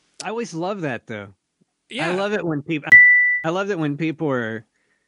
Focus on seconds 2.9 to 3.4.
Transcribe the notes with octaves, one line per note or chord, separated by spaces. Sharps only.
B6